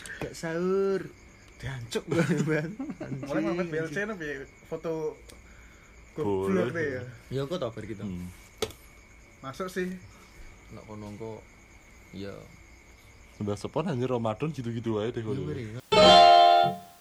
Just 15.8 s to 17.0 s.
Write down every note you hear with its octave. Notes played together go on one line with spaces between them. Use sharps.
C4 D#4 F4 A4 F5